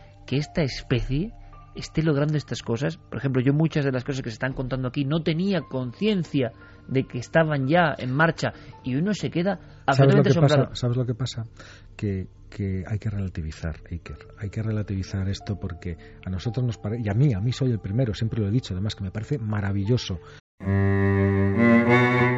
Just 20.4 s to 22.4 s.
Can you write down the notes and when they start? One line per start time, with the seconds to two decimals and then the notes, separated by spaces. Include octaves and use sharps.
20.62 G2
21.56 A#2
21.88 B2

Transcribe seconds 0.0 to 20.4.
que esta especie esté logrando estas cosas. Por ejemplo, yo muchas de las cosas que se están contando aquí no tenía conciencia de que estaban ya en marcha y uno se queda absolutamente ¿Sabes ¿Sabes lo que pasa? Que, que hay que relativizar, Iker. Hay que relativizar esto porque a nosotros nos parece, y a mí, a mí soy el primero, siempre lo he dicho, además que me parece maravilloso